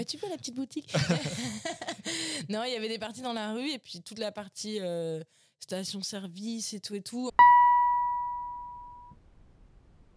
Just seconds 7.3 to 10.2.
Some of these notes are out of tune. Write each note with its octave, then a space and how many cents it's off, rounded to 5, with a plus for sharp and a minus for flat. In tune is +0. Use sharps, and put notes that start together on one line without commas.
B5 -25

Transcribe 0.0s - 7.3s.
tu vois la petite boutique Non, il y avait des parties dans la rue et puis toute la partie euh, station-service et tout et tout.